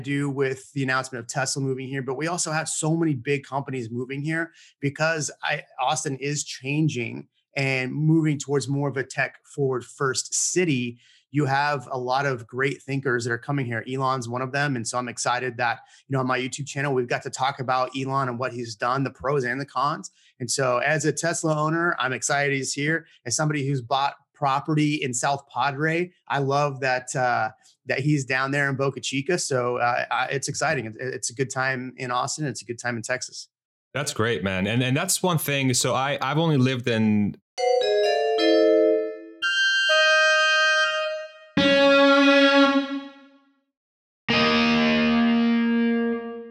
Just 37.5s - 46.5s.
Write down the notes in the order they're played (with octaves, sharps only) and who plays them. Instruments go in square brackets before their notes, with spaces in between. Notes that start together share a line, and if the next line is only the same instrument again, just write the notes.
[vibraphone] B4 C5 F#5
G#4 D#5
A4 D5 F5
E4 A4 C5 D#5
[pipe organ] F6 G6
[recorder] D#5
[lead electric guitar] C#4
[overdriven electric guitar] A#3 D#5